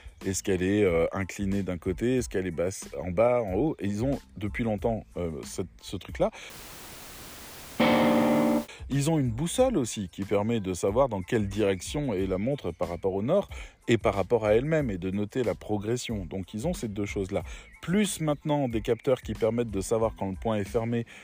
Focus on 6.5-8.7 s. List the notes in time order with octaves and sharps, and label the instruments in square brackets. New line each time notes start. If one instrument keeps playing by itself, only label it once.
[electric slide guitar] A#3 D4 D#4 G4 C5 F#5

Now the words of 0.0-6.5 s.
Est-ce qu'elle est euh, inclinée d'un côté Est-ce qu'elle est basse en bas, en haut? Et ils ont depuis longtemps euh, ce, truc-là.